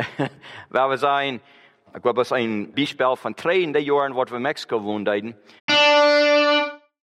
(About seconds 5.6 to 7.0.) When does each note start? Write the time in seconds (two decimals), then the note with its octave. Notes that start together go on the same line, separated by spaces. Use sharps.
5.69 D4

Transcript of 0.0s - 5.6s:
Waar we zijn, ik heb eens een Beispiel van twee jaren wat we in Mexico woonden.